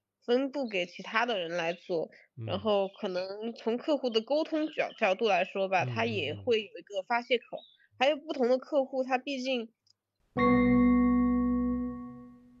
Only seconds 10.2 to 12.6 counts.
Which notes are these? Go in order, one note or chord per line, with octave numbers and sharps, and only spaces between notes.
C2 B3 C#6 A#6 C7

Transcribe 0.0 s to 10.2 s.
分布给其他的人来做，然后可能从客户的沟通角角度来说吧，他也会有一个发泄口。还有不同的客户，他毕竟